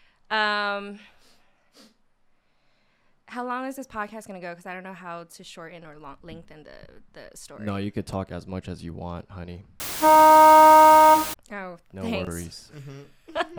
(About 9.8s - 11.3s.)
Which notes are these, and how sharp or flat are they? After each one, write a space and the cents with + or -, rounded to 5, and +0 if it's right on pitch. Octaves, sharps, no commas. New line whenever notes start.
D#4 +0